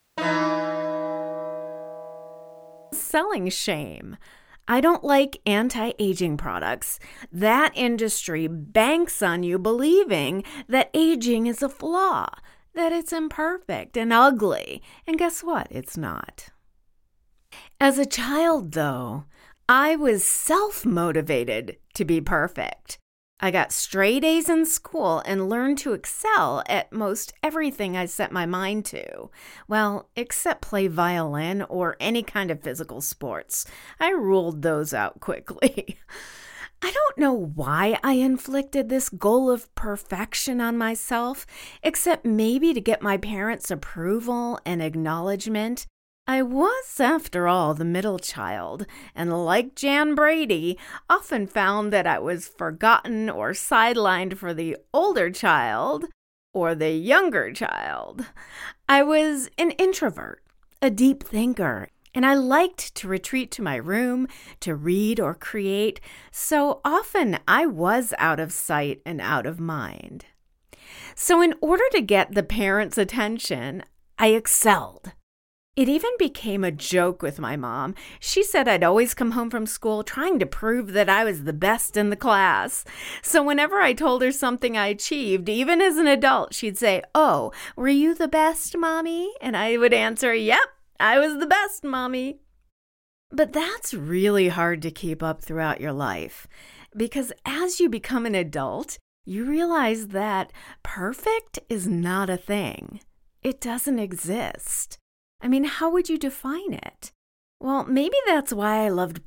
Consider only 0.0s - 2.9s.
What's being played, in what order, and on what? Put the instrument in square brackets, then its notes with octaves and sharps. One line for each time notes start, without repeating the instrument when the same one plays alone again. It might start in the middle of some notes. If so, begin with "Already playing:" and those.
[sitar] E3 D#4